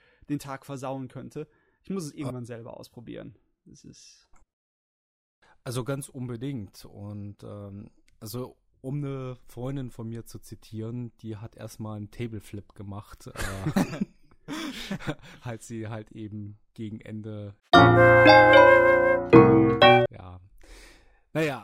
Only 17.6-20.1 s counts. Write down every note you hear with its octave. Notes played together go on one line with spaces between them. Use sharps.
A#1 F2 C#4 F5 D6 F6
C5
D#4 D#5 G#5
C#5 B5
C2 A2 A#4 C#6
B2 D5 G5 C#6 A#6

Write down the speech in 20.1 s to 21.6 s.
ja. Naja,